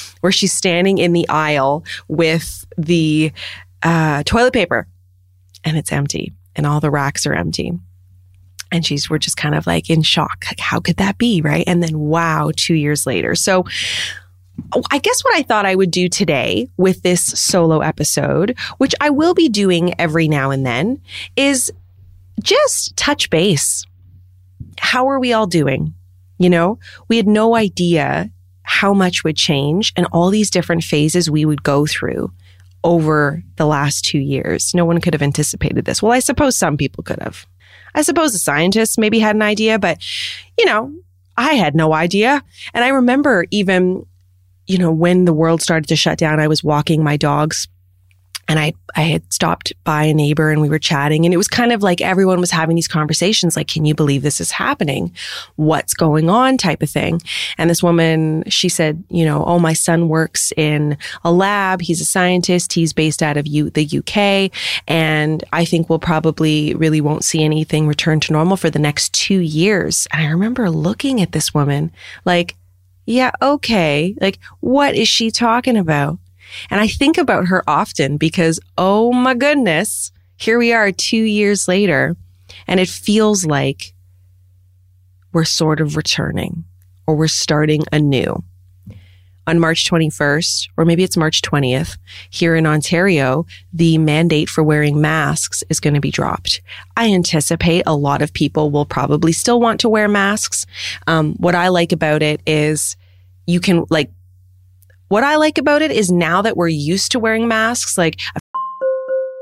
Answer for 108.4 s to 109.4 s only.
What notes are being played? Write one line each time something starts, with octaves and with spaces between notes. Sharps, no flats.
C6
C5
C5